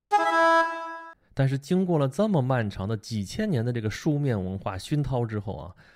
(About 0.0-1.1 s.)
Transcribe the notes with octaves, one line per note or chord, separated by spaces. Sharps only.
G#4
E4
E5
E4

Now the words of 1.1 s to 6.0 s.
但是经过了这么漫长的几千年的这个书面文化熏陶之后啊，